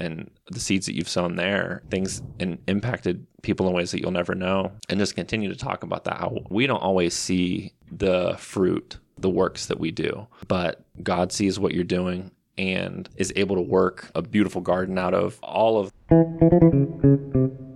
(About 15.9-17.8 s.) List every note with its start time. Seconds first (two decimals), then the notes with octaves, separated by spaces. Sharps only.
16.11 E3
16.41 E3
16.52 F3
16.62 E3
16.73 C#3
17.04 C#3
17.35 C3